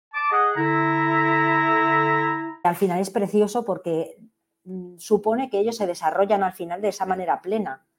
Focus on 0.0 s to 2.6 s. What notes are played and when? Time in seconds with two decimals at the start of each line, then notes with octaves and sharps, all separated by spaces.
0.14 A5 D6
0.31 G#4 D#5 F#5
0.56 D3 E4 A#5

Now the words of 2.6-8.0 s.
al final es precioso porque mm, supone que ellos se desarrollan al final de esa manera plena.